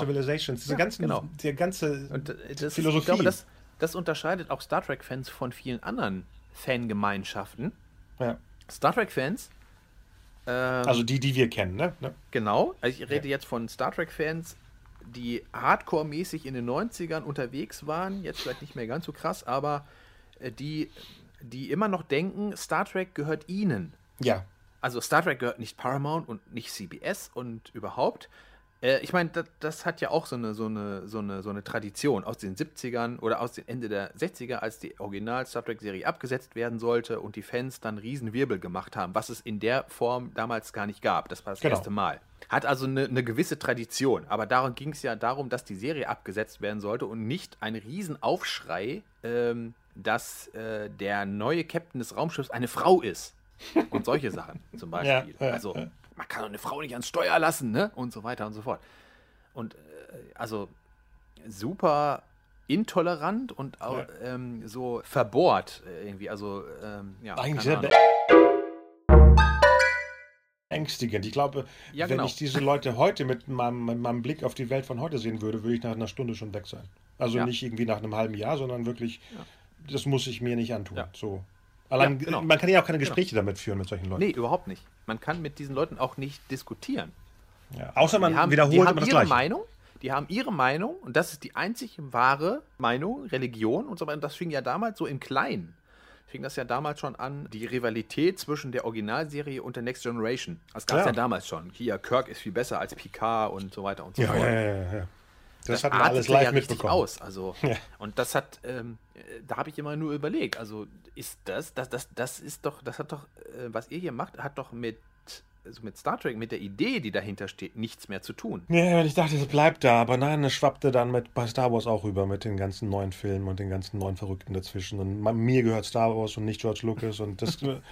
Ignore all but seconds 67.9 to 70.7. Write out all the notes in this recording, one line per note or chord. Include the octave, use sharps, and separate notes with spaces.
A#4 D5 E5 F5 G5 G#5
E4 G4 G#4 B4 C#5 F5
C#2 B2 D#3
A5 D#6 G6 G#6
C5 D5 B5 F#6 A#6
F#6 G#6 B6 D7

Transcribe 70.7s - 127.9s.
beängstigend. Ich glaube, Ja, wenn genau. ich diese Leute heute mit meinem, mit meinem Blick auf die Welt von heute sehen würde, würde ich nach einer Stunde schon weg sein. Also Ja. nicht irgendwie nach einem halben Jahr, sondern wirklich, das muss ich mir nicht antun. So. Allein, Ja, genau. Man kann ja auch keine Gespräche damit führen mit solchen Leuten. Nee, überhaupt nicht. Man kann mit diesen Leuten auch nicht diskutieren. Ja. Außer man die haben, wiederholt die haben ihre Gleiche. Meinung, die haben ihre Meinung und das ist die einzig wahre Meinung, Religion und so weiter. Und das fing ja damals so im Kleinen. Fing das ja damals schon an, die Rivalität zwischen der Originalserie und der Next Generation. Das gab es Ja. ja. damals schon. Hier, Kirk ist viel besser als Picard und so weiter und so Ja, fort. ja, ja, ja, Das, hat man alles live ja mitbekommen. aus. Also, Ja. Und das hat, ähm, äh, da habe ich immer nur überlegt, also ist das, das, das, das ist doch, das hat doch, äh, was ihr hier macht, hat doch mit, also mit Star Trek, mit der Idee, die dahinter steht, nichts mehr zu tun. Ja, ich dachte, es bleibt da, aber nein, es schwappte dann mit bei Star Wars auch rüber mit den ganzen neuen Filmen und den ganzen neuen Verrückten dazwischen. Und mir gehört Star Wars und nicht George Lucas und das